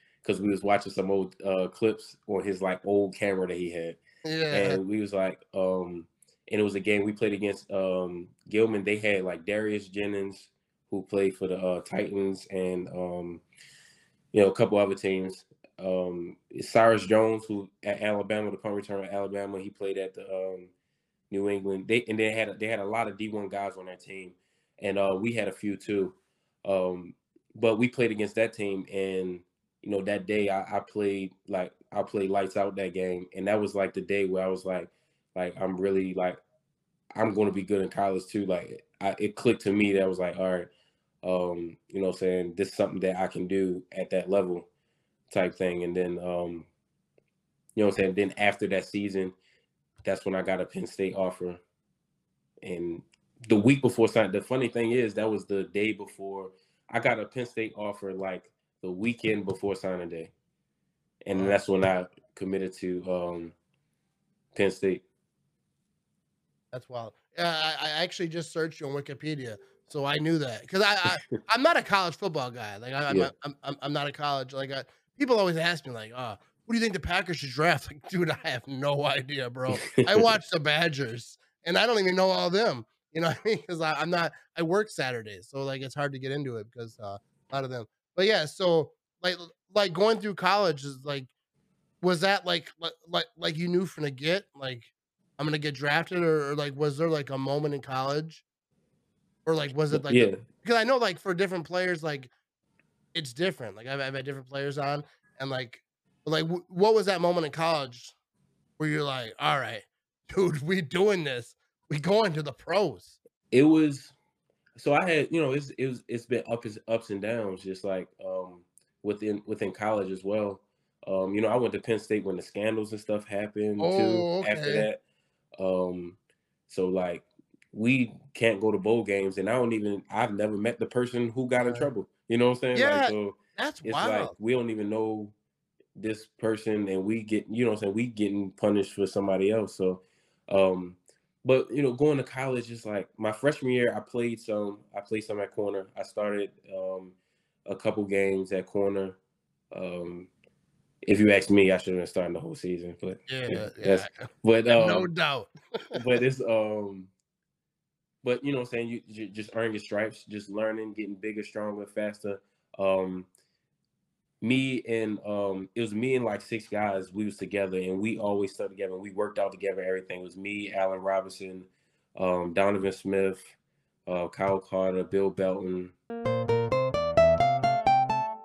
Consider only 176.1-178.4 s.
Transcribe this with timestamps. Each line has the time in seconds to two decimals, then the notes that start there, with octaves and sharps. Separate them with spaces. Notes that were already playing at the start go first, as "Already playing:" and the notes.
Already playing: A#3
176.25 A#2 C5
176.48 A#2 A#4
176.71 C3 C5
176.94 E2 D5
177.17 E2 E5
177.40 C3 F5
177.63 A3 F5
177.86 C3 G5
178.09 A3 A5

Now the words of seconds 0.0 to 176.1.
because we was watching some old uh clips on his like old camera that he had yeah. and we was like, um, and it was a game we played against um Gilman. They had like Darius Jennings, who played for the uh, Titans, and um, you know, a couple other teams. Um, Cyrus Jones, who at Alabama, the punt returner at Alabama, he played at the um New England. They and they had a, they had a lot of D one guys on that team, and uh, we had a few too. Um, but we played against that team, and you know that day I, I played like I played lights out that game, and that was like the day where I was like, like I'm really like I'm going to be good in college too. Like I, it clicked to me that I was like, all right, um, you know, saying this is something that I can do at that level, type thing. And then, um, you know, what I'm saying then after that season, that's when I got a Penn State offer, and the week before signing. The funny thing is that was the day before I got a Penn State offer, like the weekend before signing day, and that's when I committed to um, Penn State. That's wild. Yeah, I, I actually just searched on Wikipedia, so I knew that because I, I I'm not a college football guy. Like I, I'm, Yeah. not, I'm I'm I'm not a college like I, people always ask me like, oh, what do you think the Packers should draft? Like, dude, I have no idea, bro. I watch the Badgers and I don't even know all them. You know what I mean? Because I'm not. I work Saturdays, so like it's hard to get into it because uh, a lot of them. But yeah, so like like going through college is like, was that like like like, like you knew from the get like I'm gonna get drafted, or, or like was there like a moment in college, or like was it like yeah, because I know like for different players like it's different. Like I've, I've had different players on, and like like wh- what was that moment in college where you're like, all right, dude, we doing this, we going to the pros. it was so i had you know it's it was it's been ups ups and downs just like um within within college as well um you know i went to penn state when the scandals and stuff happened Oh, too after that um so like we can't go to bowl games and i don't even i've never met the person who got in trouble you know what i'm saying Yeah. like so That's it's wild. like we don't even know this person and we get you know what I'm saying we getting punished for somebody else. So um but you know going to college is like my freshman year I played some I played some at corner. I started um a couple games at corner. Um if you ask me, I should have been starting the whole season, but yeah, yeah. but um, no doubt. but it's um but you know what I'm saying? You, you just earn your stripes just learning getting bigger stronger faster. Um me and um it was me and like six guys we was together and we always stuck together and we worked out together everything. It was me Allen Robinson um Donovan Smith uh Kyle Carter Bill Belton